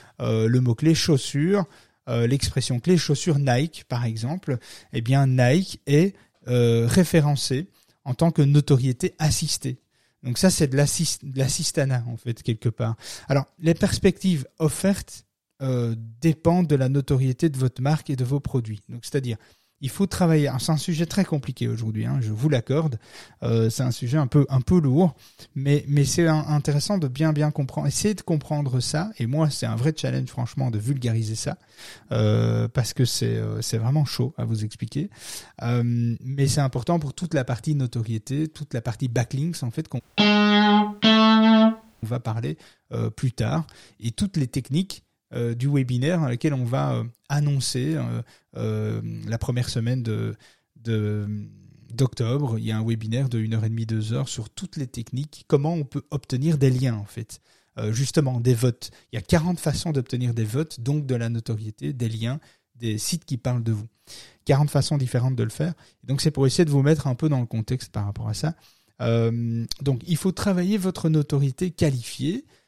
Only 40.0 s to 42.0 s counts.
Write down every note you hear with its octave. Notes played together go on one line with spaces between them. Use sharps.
G#3
A3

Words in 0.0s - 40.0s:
euh, le mot-clé chaussure, euh, l'expression clé chaussure Nike par exemple. Eh bien Nike est euh, référencé en tant que notoriété assistée. Donc ça, c'est de l'assistana, en fait, quelque part. Alors, les perspectives offertes euh, dépendent de la notoriété de votre marque et de vos produits. Donc, c'est-à-dire, il faut travailler. C'est un sujet très compliqué aujourd'hui, hein, je vous l'accorde. Euh, c'est un sujet un peu lourd, mais mais c'est intéressant de bien bien comprendre. Essayer de comprendre ça. Et moi, c'est un vrai challenge, franchement, de vulgariser ça, euh, parce que c'est euh, c'est vraiment chaud à vous expliquer. Mais c'est important pour toute la partie notoriété, toute la partie backlinks en fait qu'on